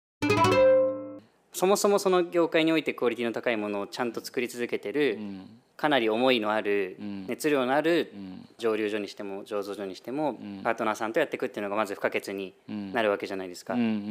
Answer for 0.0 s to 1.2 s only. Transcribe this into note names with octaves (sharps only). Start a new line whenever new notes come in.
D4
G#4
E4
F#4
C5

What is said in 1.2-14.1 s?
そもそもその業界においてクオリティの高いものをちゃんと作り続けてる、かなり思いのある、熱量のある蒸留所にしても醸造所にしても、パートナーさんとやっていくっていうのがまず不可欠になるわけじゃないですか、